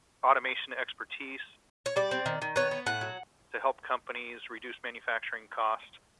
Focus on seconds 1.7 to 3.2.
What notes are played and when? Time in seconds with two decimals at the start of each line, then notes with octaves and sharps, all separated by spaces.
1.86 C#5
1.96 G3 D5
2.11 C4
2.26 D#3
2.42 D#3
2.56 B3 C#5
2.71 B3
2.86 A2 F#5
3.01 F#3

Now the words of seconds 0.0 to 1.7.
automation expertise